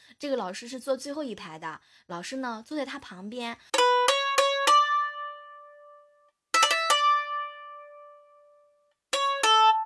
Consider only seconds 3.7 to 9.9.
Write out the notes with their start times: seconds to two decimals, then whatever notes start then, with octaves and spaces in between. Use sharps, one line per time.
3.74 C#5
3.78 B4
4.08 C#5
4.38 C#5
4.67 D5
6.54 E5
6.63 D5
6.71 E5
6.90 D5
9.13 C#5
9.43 A4